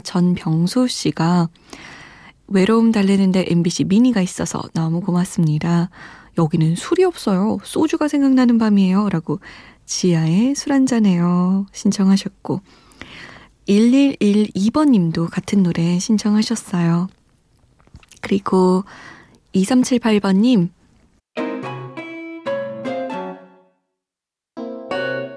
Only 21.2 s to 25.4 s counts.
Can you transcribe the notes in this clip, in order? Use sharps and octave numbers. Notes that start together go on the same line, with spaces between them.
G#3 C4 D#4 E4 A#4 D#5
C3 F#4 D#5 E5 G#5 B5
E4 E5
C2 A2 C#5 B5
C4 G#4 C5 E5 F5
F#3 C#4 E5 A5
A#3 C4 E4
C3 F#4 C#5